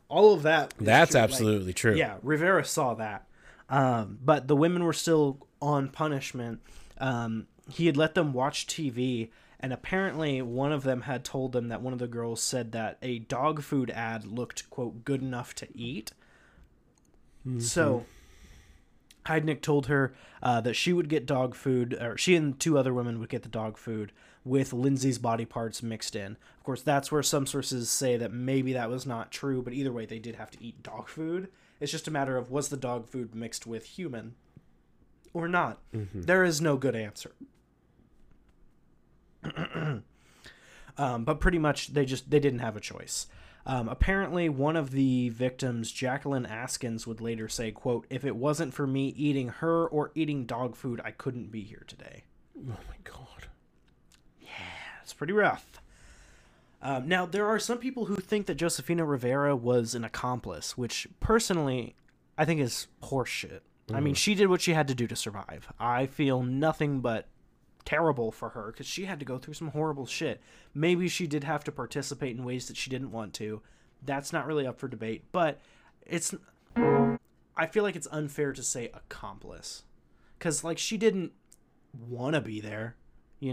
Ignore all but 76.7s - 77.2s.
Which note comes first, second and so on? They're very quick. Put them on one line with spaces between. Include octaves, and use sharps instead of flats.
A#3 B3 C#3